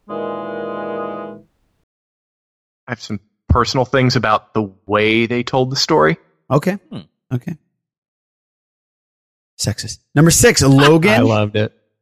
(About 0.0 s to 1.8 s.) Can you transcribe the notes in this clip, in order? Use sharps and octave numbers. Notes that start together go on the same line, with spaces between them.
A#2 D#3 E3 G#3